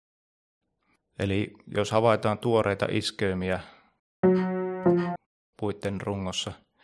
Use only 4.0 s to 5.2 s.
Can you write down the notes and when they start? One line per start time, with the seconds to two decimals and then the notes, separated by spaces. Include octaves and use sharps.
4.23 F#3
4.86 F3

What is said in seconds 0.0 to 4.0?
Eli jos havaitaan tuoreita iskeymiä